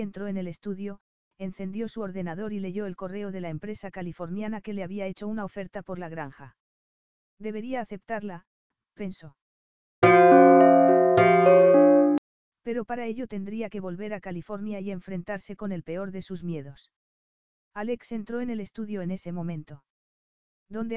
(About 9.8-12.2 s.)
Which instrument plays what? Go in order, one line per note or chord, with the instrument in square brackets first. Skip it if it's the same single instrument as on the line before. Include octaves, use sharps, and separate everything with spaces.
[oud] F3 [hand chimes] F#4
[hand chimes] C#4
E5
F#4
[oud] F3 [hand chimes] G4
[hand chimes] C#5
D4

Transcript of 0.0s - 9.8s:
entró en el estudio, encendió su ordenador y leyó el correo de la empresa californiana que le había hecho una oferta por la granja. Debería aceptarla, pensó.